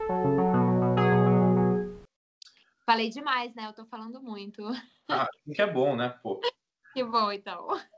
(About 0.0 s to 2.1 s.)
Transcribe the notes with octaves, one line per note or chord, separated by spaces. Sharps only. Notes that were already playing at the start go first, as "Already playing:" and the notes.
Already playing: A4
F#3
C#3
F#3
B2
F#3
B2
F#3 G#4
B2
F#3
B2
F#3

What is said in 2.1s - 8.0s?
Falei demais, né? Eu tô falando muito. Ah, que é bom, né? Pô. Que bom, então.